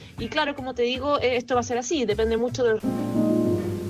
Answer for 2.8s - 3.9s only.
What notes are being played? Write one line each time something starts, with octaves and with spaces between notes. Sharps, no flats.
A#1 A#2 G#3 C4
D4
A#1 A#2 G#3 D#4
F4
G#1 G2 F3 G#3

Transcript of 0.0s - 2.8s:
Y claro, como te digo, eh, esto va a ser así, depende mucho de los